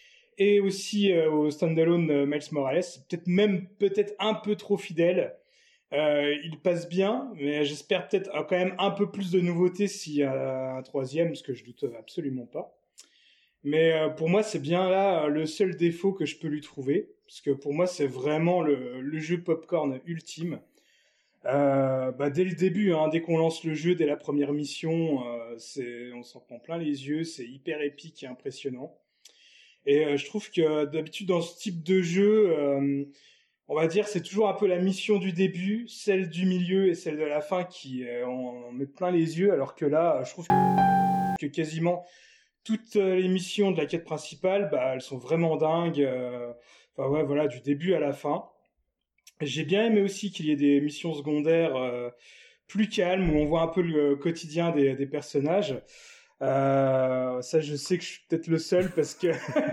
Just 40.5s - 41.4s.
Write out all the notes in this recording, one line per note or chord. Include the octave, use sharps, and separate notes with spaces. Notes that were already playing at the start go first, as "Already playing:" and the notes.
Already playing: C#3 F#3 G5 G#5
G5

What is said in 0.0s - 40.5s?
et aussi euh, au standalone euh, Miles Morales, peut-être même peut-être un peu trop fidèle. Euh, il passe bien, mais j'espère peut-être quand même un peu plus de nouveautés s'il y a un troisième, ce que je doute absolument pas. Mais euh, pour moi, c'est bien là euh, le seul défaut que je peux lui trouver, parce que pour moi, c'est vraiment le, le jeu popcorn ultime. Euh, bah, dès le début, hein, dès qu'on lance le jeu, dès la première mission, euh, on s'en prend plein les yeux, c'est hyper épique et impressionnant. Et euh, je trouve que d'habitude dans ce type de jeu, on va dire c'est toujours un peu la mission du début, celle du milieu et celle de la fin qui on met plein les yeux, alors que là, je trouve